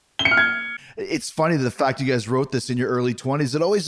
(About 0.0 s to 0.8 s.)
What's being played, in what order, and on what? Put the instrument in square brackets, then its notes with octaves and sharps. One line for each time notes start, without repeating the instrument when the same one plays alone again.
[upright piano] G7
C#7
F6
G#6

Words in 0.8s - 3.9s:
it's funny that the fact you guys wrote this in your early 20s, it always